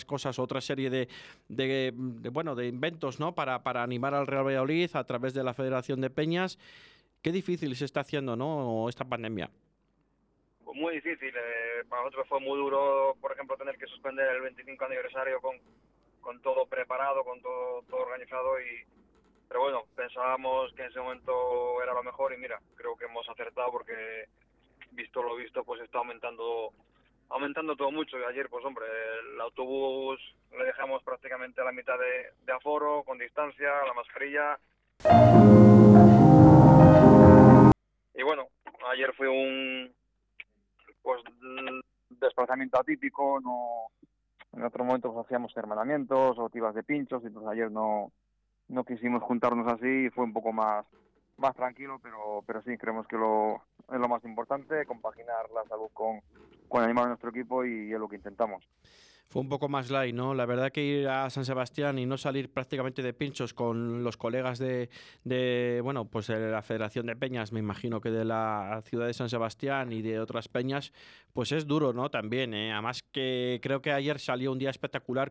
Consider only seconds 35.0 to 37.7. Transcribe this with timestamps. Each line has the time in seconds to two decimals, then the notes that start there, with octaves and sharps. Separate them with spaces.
35.05 D#5
35.10 A#1 F5
35.31 G#2 F3 G#3
35.52 A#1
35.74 G#2 F3 G#3
35.95 C2 F5
36.17 C3 D#3 C4 D#4
36.37 C2
36.60 C3 D#3 C4 D#4
36.80 F2 D#5
37.02 C3 G#3 D#4
37.22 F2
37.43 C3 G#3 D#4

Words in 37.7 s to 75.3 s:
y bueno ayer fue un pues desplazamiento atípico no en otro momento pues, hacíamos hermanamientos o tibas de pinchos y pues ayer no no quisimos juntarnos así fue un poco más más tranquilo pero pero sí creemos que lo es lo más importante compaginar la salud con con animar a nuestro equipo y es lo que intentamos fue un poco más light, ¿no? La verdad que ir a San Sebastián y no salir prácticamente de pinchos con los colegas de, de, bueno, pues de la Federación de Peñas, me imagino que de la ciudad de San Sebastián y de otras peñas, pues es duro, ¿no? También, ¿eh? Además que creo que ayer salió un día espectacular